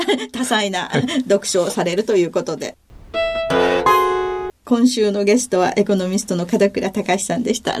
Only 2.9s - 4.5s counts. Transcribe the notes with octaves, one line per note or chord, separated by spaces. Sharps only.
E5
F2 A4 B4
F#4 G#4 C6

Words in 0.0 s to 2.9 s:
多彩な読書をされるということで。